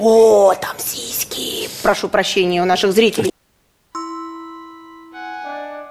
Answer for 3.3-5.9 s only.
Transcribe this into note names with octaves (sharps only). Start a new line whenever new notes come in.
E4 B5 C6 E6
F#5 G#5
D4 D#5 G5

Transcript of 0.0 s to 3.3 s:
О, там сиськи. Прошу прощения у наших зрителей.